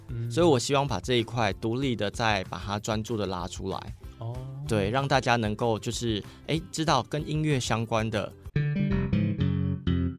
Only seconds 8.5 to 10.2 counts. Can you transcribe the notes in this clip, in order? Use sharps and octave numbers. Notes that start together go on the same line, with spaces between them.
D3
D3 G3
F1 C3 G3
G#2 C#3 E3 F3
F#2 C#3
F2 C3